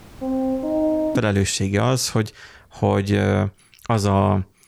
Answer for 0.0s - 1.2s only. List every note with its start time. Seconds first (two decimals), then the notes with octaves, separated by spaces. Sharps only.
0.22 C4
0.64 D#4